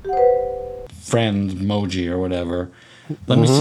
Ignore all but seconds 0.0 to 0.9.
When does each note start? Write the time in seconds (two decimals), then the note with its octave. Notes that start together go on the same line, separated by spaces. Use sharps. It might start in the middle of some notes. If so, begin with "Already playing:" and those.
0.05 G4
0.09 F#5
0.13 C5
0.17 B4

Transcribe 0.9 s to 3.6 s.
friend emoji or whatever? Let me Mm-hmm.